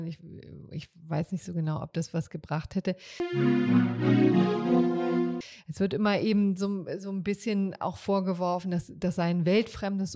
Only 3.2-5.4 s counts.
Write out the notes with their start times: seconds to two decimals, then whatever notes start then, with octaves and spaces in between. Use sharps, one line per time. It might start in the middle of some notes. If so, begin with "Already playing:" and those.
Already playing: F4
3.32 C#3 G#3 B3
3.64 A#2 F#3 B3
3.96 B2 G#3 C#4 D#4 F#4
4.28 D#3 F#3 A#3 F4 G#4
4.60 F3 B3 F4
4.92 F3 B3 F4